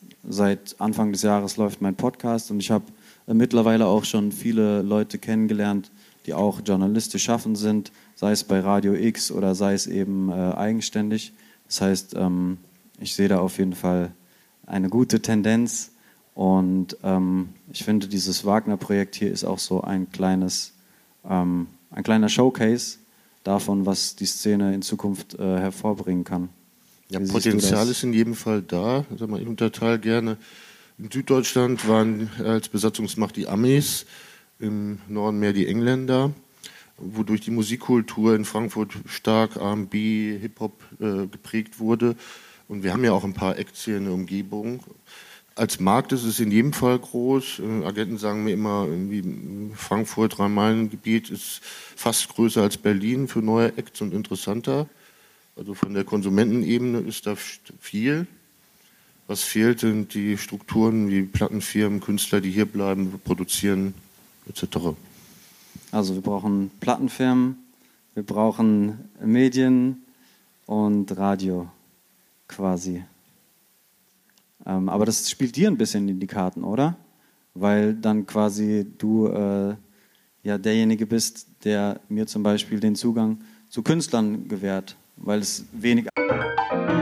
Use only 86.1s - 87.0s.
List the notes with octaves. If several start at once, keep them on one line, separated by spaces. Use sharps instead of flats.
D4 B4 E6 C#7
D2 B2 A4 C5
A#4 G6
G5 A5 B5
F3 A#3 C4 D#5
B2 E3 F3 D4 D#4